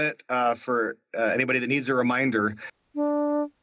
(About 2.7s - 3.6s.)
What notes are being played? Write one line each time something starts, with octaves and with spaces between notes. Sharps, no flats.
D4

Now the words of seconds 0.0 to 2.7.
it uh, for uh, anybody that needs a reminder.